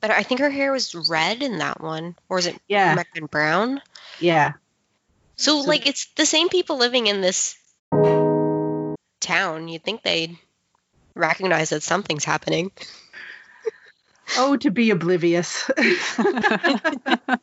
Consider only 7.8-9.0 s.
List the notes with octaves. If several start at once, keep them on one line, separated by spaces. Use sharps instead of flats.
D#3 G#3 B3 D#4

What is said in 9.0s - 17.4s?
town. You'd think they'd recognize that something's happening. Oh, to be oblivious.